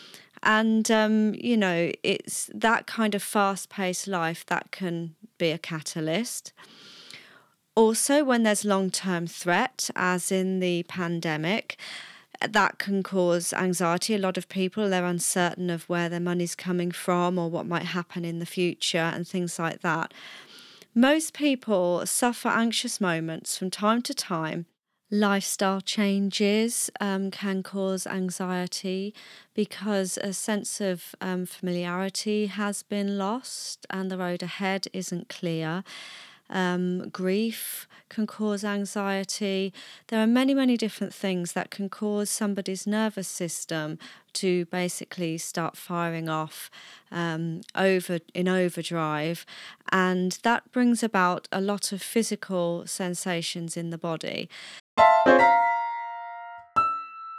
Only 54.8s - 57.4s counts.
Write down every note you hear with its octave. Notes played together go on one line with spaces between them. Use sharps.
E5 F5 A5 C6
C4 F4 G#4 C5 C#5
F5 A#5 B6
E6